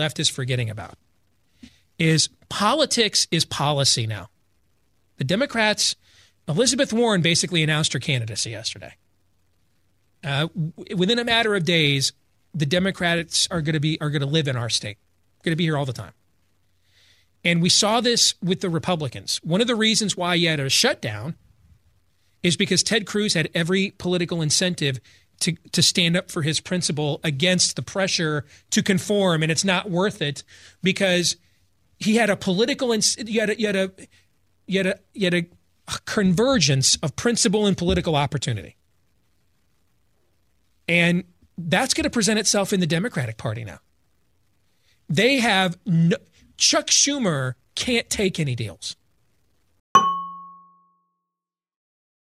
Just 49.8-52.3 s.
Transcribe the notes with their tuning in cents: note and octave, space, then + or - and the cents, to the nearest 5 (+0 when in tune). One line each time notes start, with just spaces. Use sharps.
C#6 -15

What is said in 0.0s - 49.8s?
left, is forgetting about. Is politics is policy now. The Democrats, Elizabeth Warren basically announced her candidacy yesterday. Uh, within a matter of days, the Democrats are going to be are going to live in our state. Going to be here all the time. And we saw this with the Republicans. One of the reasons why you had a shutdown is because Ted Cruz had every political incentive to, to stand up for his principle against the pressure to conform, and it's not worth it because he had a political you had a, you had a you had a, you had a convergence of principle and political opportunity. And that's going to present itself in the Democratic Party now. They have no, Chuck Schumer can't take any deals.